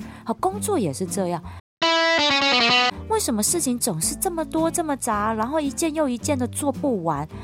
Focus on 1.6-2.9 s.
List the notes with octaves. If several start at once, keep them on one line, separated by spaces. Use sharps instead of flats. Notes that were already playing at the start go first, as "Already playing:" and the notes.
E4
D4
C#4
C#4
B3
A#3
B3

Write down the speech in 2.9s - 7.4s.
为什么事情总是这么多、这么杂，然后一件又一件的做不完？